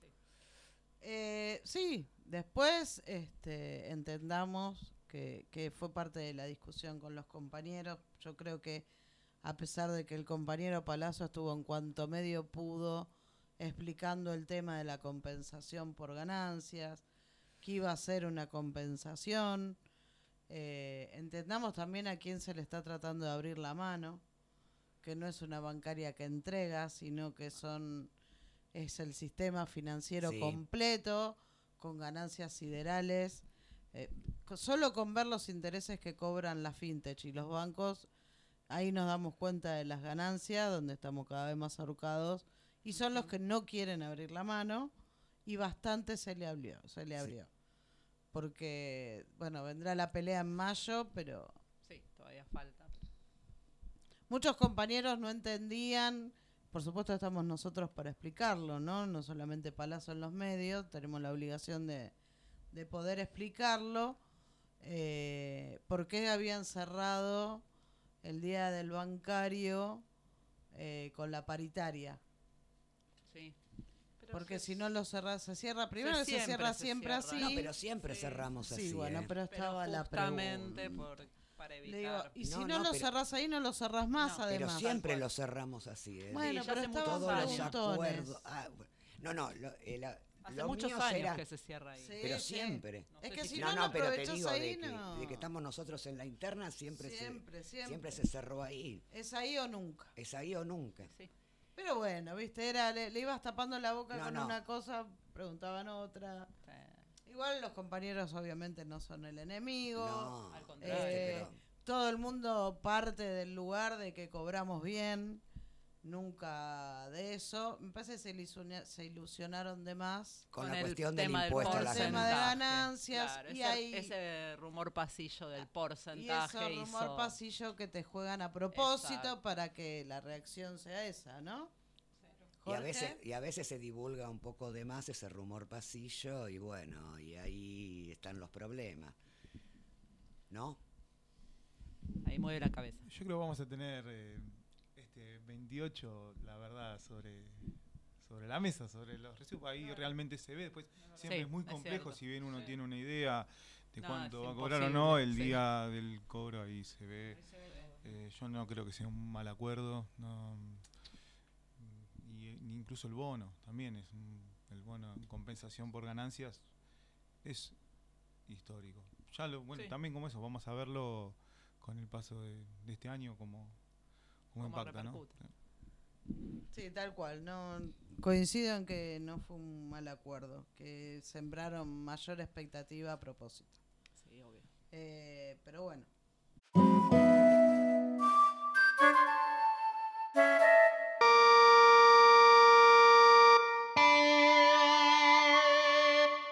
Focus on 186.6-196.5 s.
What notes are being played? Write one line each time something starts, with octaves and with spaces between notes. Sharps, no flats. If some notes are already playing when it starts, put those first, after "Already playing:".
F#3 G#3 C4 B5
B3 D#4 E5
D6
G6
D4 C#5 C#6
C6
A5
C#4 E5
D#5 E5 A5
A#4 D6
D4 B5
C#6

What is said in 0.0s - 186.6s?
Eh, sí, después este, entendamos que, que fue parte de la discusión con los compañeros. Yo creo que a pesar de que el compañero Palazzo estuvo en cuanto medio pudo explicando el tema de la compensación por ganancias, que iba a ser una compensación, eh, entendamos también a quién se le está tratando de abrir la mano, que no es una bancaria que entrega, sino que son es el sistema financiero Sí. completo, con ganancias siderales. Eh, solo con ver los intereses que cobran la fintech y los bancos, ahí nos damos cuenta de las ganancias, donde estamos cada vez más ahorcados, y son los que no quieren abrir la mano, y bastante se le abrió, se le Sí. abrió. Porque, bueno, vendrá la pelea en mayo, pero Sí, todavía falta. Muchos compañeros no entendían, por supuesto estamos nosotros para explicarlo, ¿no? No solamente Palazzo en los medios, tenemos la obligación de, de poder explicarlo. Eh, ¿Por qué habían cerrado el día del bancario eh, con la paritaria? Sí. Pero Porque se- si no lo cerra, se cierra primero, se, siempre cierra se siempre cierra. así. No, pero siempre cerramos sí, así. bueno, ¿eh? pero pero estaba la justamente pregunta. por, para Le digo, evitar. y si No, no, no, lo pero- cerrás ahí, no lo cerrás más, No, Pero además. siempre Tal lo cerramos así. ¿eh? Bueno, ya pero estaban todos los acuerdos. Ah, no, no, lo- eh, la- Hace Los muchos años eran- que se cierra ahí. Sí. Pero sí. siempre. No Es que si no, no, pero te digo ahí, de, que, no. de que estamos nosotros en la interna, siempre, Siempre, se, siempre. se cerró ahí. Es ahí o nunca. Es ahí o nunca. Sí. Pero bueno, viste, era le, le ibas tapando la boca No, con no. una cosa, preguntaban otra. Sí. Igual los compañeros obviamente no son el enemigo. No, al contrario. Eh, pero- todo el mundo parte del lugar de que cobramos bien, nunca de eso. Me parece que se, ilusiona- se ilusionaron de más con, Con la el cuestión del tema del impuesto a la el tema de ganancias Claro, y ese, ahí- ese rumor pasillo del y porcentaje eso rumor hizo- pasillo que te juegan a propósito Exacto. para que la reacción sea esa, ¿no? Y a, veces, y a veces se divulga un poco de más ese rumor pasillo y bueno, y ahí están los problemas. ¿No? Ahí mueve la cabeza. Yo creo que vamos a tener eh, este 28, la verdad, sobre sobre la mesa, sobre los recibos. Ahí realmente se ve. Después siempre Sí, es muy complejo si bien uno Sí. tiene una idea de No, cuánto va a cobrar o no el sí. día del cobro ahí se ve. Eh, yo no creo que sea un mal acuerdo. No, y eh, incluso el bono también es un- el bono en compensación por ganancias es histórico. Ya lo, bueno, Sí. también como eso, vamos a verlo con el paso de, de este año como Cómo impacta, ¿no? repercute. Sí, tal cual. No coincido en que no fue un mal acuerdo, que sembraron mayor expectativa a propósito. Sí, obvio. Eh, pero bueno,